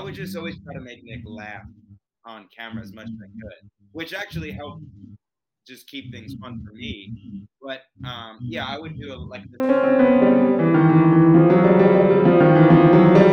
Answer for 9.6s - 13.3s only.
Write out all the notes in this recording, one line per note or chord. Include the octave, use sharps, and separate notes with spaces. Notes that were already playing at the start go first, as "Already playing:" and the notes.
Already playing: C4
C#4
C4
B3
G3
E3
D#3
E3
E3
F3
F#3
G3
G3
G3
G3
F3
D#3
E3
F3
F#3
G3